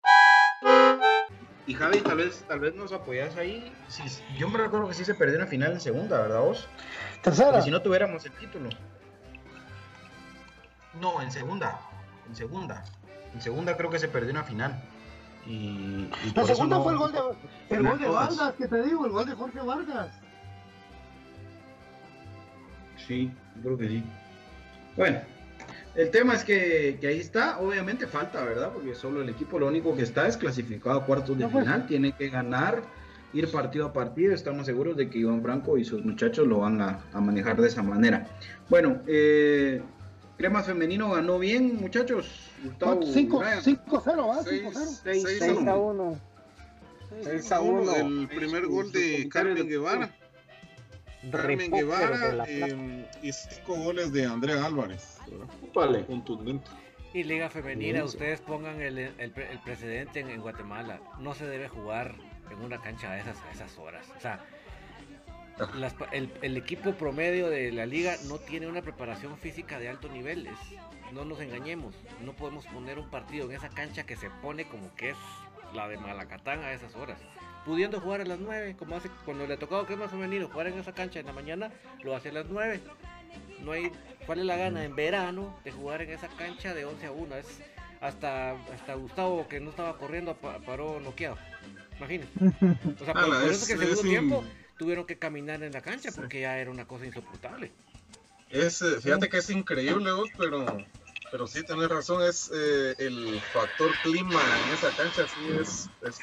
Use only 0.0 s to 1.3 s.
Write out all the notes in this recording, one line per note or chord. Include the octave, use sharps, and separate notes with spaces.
G5 G#5 B5
C4 G#4 B4
A4 G5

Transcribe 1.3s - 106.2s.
Y Javi, tal vez, tal vez nos apoyas ahí. Sí, yo me recuerdo que sí se perdió una final en segunda, ¿verdad vos? Tercera. Porque si no tuviéramos el título. No, en segunda. En segunda. En segunda creo que se perdió una final. Y, y La segunda no- fue el gol de, el gol de todas. Vargas, que te digo, el gol de Jorge Vargas. Sí, creo que sí. Bueno, el tema es que, que ahí está, obviamente falta, ¿verdad? Porque solo el equipo lo único que está es clasificado a cuartos de No, pues. final, tiene que ganar, ir partido a partido, estamos seguros de que Iván Franco y sus muchachos lo van a, a manejar de esa manera. Bueno, eh, Crema Femenino ganó bien, muchachos. Gustavo, 5-0, Brian. ¿va? Seis- 5-0. seis a 6 a uno. 1. 6 a 1, el primer gol de Carmen Guevara. Carmen Guevara eh, y 5 goles de Andrea Álvarez. Vale. Contundente. Y Liga Femenina, Bien. ustedes pongan el, el pre- el precedente en, en Guatemala. No se debe jugar en una cancha a esas, a esas horas. O sea, las el, el equipo promedio de la liga no tiene una preparación física de alto nivel. es- no nos engañemos. No podemos poner un partido en esa cancha que se pone como que es la de Malacatán a esas horas. Pudiendo jugar a las 9, como hace cuando le tocaba que más femenino jugar en esa cancha en la mañana, lo hace a las 9. No hay, ¿cuál es la gana en verano de jugar en esa cancha de 11 a 1? Es hasta, hasta Gustavo que no estaba corriendo pa- paró noqueado. Imagínense. O sea, por, por es- eso que el segundo tiempo tuvieron que caminar en la cancha porque ya era una cosa insoportable. Es, eh, fíjate que es increíble, vos, pero, pero sí, tenés razón, es eh, el factor clima en esa cancha, sí es, es